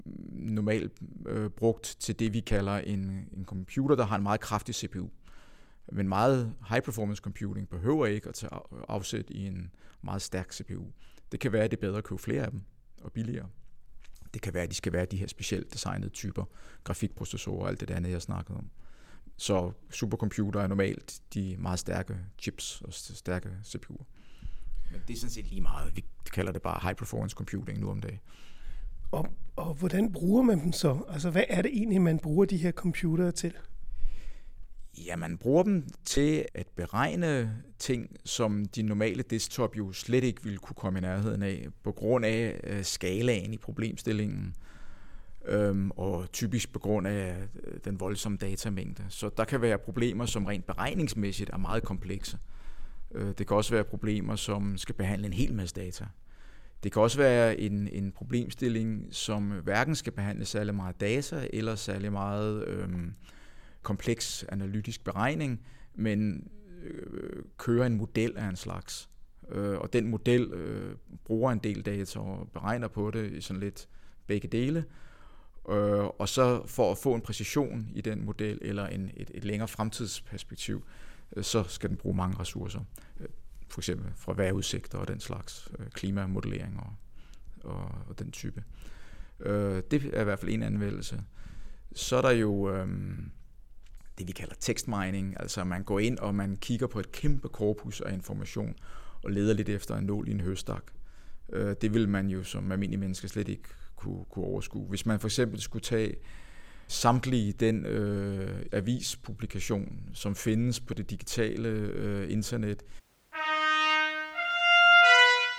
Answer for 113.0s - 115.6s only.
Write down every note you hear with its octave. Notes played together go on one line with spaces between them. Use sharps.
D#4
F5
B4